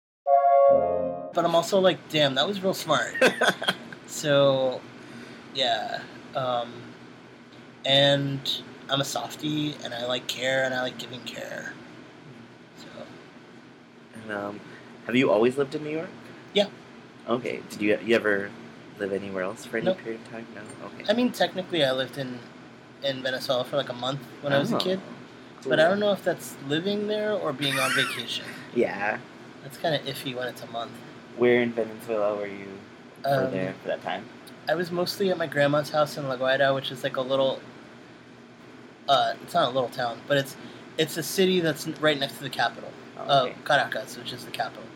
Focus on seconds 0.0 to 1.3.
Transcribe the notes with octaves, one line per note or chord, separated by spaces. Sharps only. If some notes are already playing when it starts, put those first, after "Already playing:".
C#5 F5
F2 C#3 A3 C4 C5 D#5